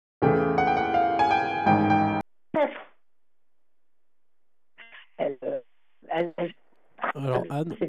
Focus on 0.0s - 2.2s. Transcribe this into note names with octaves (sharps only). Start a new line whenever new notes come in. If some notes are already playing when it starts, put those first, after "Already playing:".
E2 C#3 E3 A3 G5
F#5
G5
F#5
F5
G#5
G5
A1 G#2 D#3 G5
G5